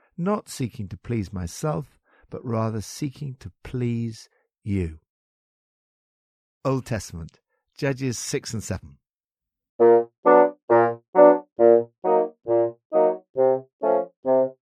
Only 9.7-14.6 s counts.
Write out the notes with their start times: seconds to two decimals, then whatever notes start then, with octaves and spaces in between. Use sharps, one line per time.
9.80 A#2
10.25 F#3 B3 D4
10.70 A#2
11.14 F#3 B3 D4
11.59 A#2
12.03 F#3 A#3 D#4
12.48 A#2
12.92 F#3 A#3 D#4
13.37 C3
13.82 F3 A3 C#4
14.25 C3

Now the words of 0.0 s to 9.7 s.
not seeking to please myself, but rather seeking to please you. Old Testament, Judges 6 and 7.